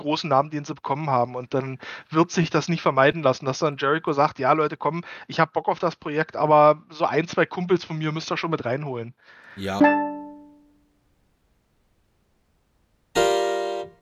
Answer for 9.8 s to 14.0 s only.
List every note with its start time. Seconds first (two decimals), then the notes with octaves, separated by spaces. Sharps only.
9.81 D4 A5
13.16 G3 F4 G4 A#4 A#5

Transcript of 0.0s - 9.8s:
großen Namen, den sie bekommen haben. Und dann wird sich das nicht vermeiden lassen, dass dann Jericho sagt, ja, Leute, komm, ich habe Bock auf das Projekt, aber so ein, zwei Kumpels von mir müsst ihr schon mit reinholen. Ja,